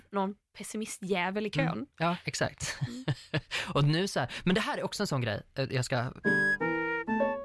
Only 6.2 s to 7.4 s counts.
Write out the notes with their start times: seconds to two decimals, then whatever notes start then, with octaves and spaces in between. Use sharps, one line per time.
6.25 D3 G3 G#6
6.60 E3 A#4
7.07 A3 A5
7.20 C#5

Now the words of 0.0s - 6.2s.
någon pessimistjävel i kön. Mm. Ja, exakt. Mm. och nu så här, men det här är också en sån grej, eh, jag ska